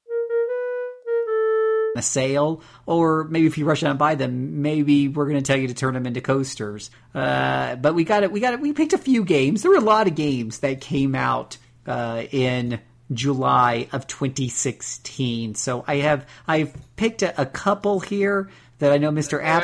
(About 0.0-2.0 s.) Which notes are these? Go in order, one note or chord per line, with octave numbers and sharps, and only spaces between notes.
A#4
A#4
B4
A#4
A4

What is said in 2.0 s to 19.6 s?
a sale, or maybe if you rush out and buy them, maybe we're going to tell you to turn them into coasters. Uh, but we got it. We got it. We picked a few games. There were a lot of games that came out uh, in July of 2016. So I have I've picked a, a couple here that I know Mr. Apps.